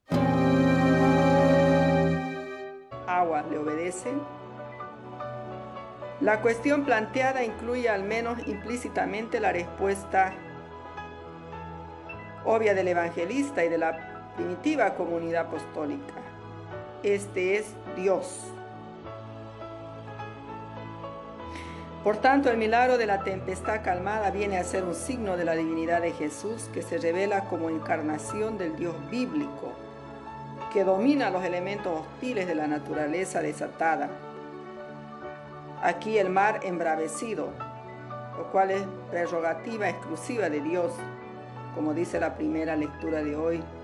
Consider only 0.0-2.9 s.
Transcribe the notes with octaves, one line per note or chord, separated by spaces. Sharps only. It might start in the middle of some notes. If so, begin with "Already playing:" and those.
E2 A#2 C4 C#4 G4 D#5 G5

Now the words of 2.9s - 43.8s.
aguas le obedecen? La cuestión planteada incluye al menos implícitamente la respuesta obvia del evangelista y de la primitiva comunidad apostólica. Este es Dios. Por tanto, el milagro de la tempestad calmada viene a ser un signo de la divinidad de Jesús que se revela como encarnación del Dios bíblico, que domina los elementos hostiles de la naturaleza desatada. Aquí el mar embravecido, lo cual es prerrogativa exclusiva de Dios, como dice la primera lectura de hoy